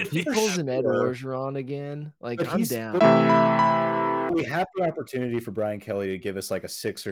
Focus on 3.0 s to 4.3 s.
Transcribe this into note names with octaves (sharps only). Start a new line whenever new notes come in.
C3 E3 A3 E4 E5
B5
B5